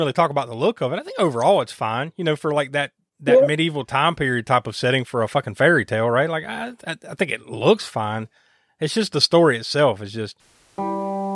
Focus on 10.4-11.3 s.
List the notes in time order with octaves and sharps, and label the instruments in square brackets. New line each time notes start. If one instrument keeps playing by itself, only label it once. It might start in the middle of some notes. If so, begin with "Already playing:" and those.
[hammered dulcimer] G3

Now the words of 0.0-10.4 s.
really talk about the look of it. I think overall it's fine, you know, for like that that Yeah. medieval time period type of setting for a fucking fairy tale, right? Like, I, I I think it looks fine. It's just the story itself is just,